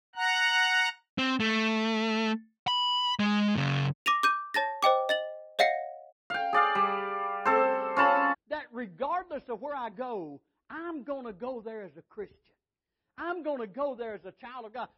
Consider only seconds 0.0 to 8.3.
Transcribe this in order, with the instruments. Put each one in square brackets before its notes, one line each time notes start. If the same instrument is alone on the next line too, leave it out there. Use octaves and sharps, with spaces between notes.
[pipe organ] F#5 A#5 F#6
[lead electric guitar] C4
A3
B5
G#3
F#2 C#3
[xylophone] D6 A#6 D#7 F7
D6 G6 D#7
C#5 A5 A6 A#6
C5 D#5 G5 D6
D#5 A6 F#7
C#5 D#5 F5 F#5 A#6 C#7
[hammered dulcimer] F5 G5
G#4 D5 F5
G3
C4 A4 C5
C#4 F4 A5 B5